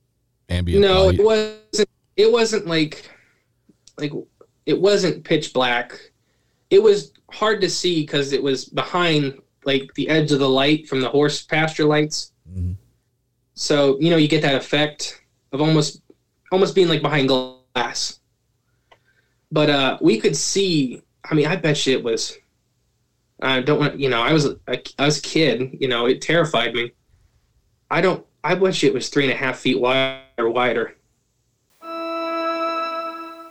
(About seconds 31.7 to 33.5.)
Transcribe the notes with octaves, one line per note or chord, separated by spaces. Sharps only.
E4 E6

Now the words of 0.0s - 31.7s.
ambient no light? it wasn't it wasn't like like it wasn't pitch black it was hard to see because it was behind like the edge of the light from the horse pasture lights Mhm. so you know you get that effect of almost almost being like behind glass. But uh we could see i mean i bet you it was i don't want you know i was a, I was a kid you know it terrified me. I don't i bet you it was three and a half feet wide or wider.